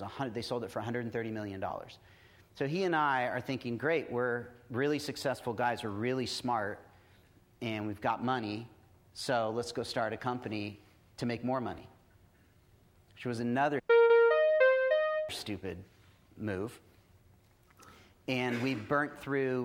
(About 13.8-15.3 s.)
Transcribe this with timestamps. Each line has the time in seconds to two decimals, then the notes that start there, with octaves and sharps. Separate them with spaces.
13.89 A#4
14.10 A#4
14.30 D#5
14.60 C5
14.91 D#5